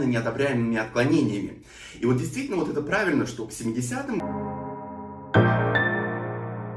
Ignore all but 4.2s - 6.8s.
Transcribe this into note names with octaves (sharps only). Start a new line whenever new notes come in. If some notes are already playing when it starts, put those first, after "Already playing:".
Already playing: F2 C#3 G#3 C4
A#1 A#2 F3 G#3 G6
A6